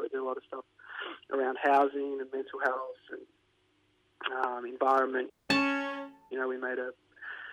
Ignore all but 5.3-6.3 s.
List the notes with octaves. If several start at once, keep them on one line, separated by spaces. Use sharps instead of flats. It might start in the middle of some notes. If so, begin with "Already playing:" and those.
C#4 A5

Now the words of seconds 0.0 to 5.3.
we did a lot of stuff around housing and mental health and um, environment.